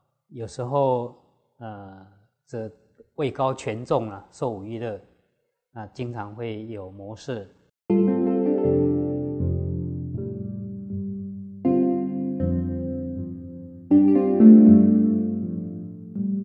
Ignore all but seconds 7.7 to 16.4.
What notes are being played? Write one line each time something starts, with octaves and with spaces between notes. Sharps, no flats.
A2 G3 F4 A4
C4
F4 A4
D4 G4
A4
F2 C3 F3 D4 G4
F2 C3 F3
A2 G3
G2 G3
G2 D3 G3 C4 F4
F2 D3 F3 C4
G2 F3
G2 G3 D4 G4
G4
C4 F4
A3 D4
G2 G3 A3
A2 F3
A2 G3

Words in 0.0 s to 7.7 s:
有时候呃，这位高权重了，受五欲乐，那经常会有模式。